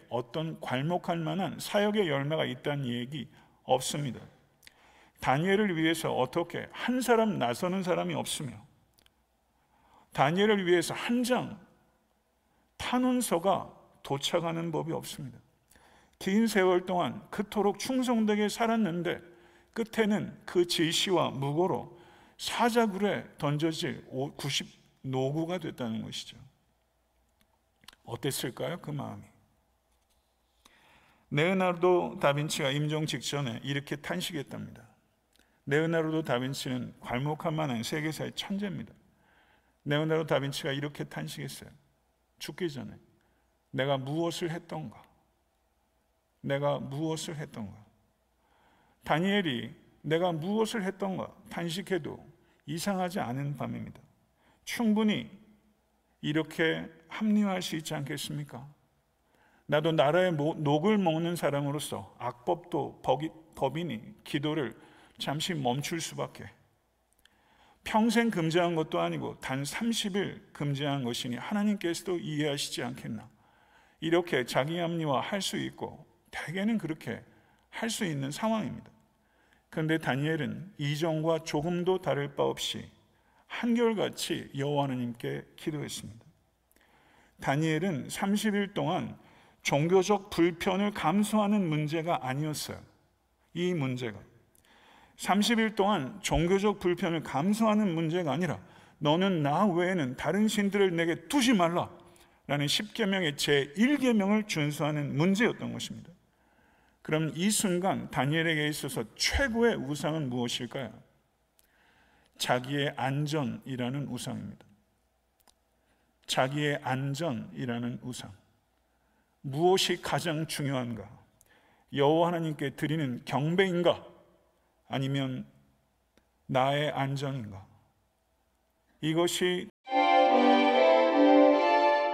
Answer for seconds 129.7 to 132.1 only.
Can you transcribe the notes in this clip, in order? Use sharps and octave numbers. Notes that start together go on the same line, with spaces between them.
D4 F4 C5 G5
B3 D4 G4 D5 G5
E4 A4 C5
D4 G4 C5
F4 A4 D5 A5